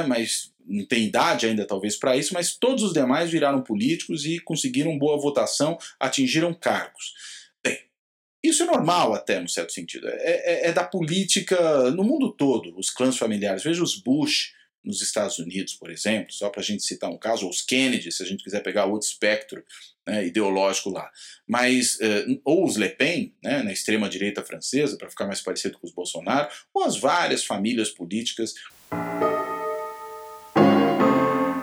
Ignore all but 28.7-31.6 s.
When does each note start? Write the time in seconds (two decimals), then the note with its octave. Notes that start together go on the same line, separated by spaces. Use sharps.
28.92 A#1
29.21 A4 D#5
30.56 A2 D#3 F#3 G#3 C#4 F4
30.99 F2 C#3 A3 C5 D#6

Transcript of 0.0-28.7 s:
mas não tem idade ainda talvez para isso, mas todos os demais viraram políticos e conseguiram boa votação, atingiram cargos. Isso é normal até, no certo sentido. É, é, é da política no mundo todo, os clãs familiares. Veja os Bush, nos Estados Unidos, por exemplo, só para a gente citar um caso, ou os Kennedy, se a gente quiser pegar outro espectro né, ideológico lá, mas uh, ou os Le Pen, né, na extrema direita francesa, para ficar mais parecido com os Bolsonaro, ou as várias famílias políticas